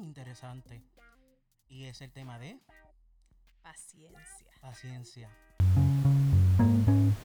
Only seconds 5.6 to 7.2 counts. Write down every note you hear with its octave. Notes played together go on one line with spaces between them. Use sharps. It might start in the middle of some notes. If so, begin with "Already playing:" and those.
Already playing: F#2
C#3
C#3
F#2
G#2 A#3
G#2 C#4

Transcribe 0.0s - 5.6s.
interesante y es el tema de Paciencia. paciencia.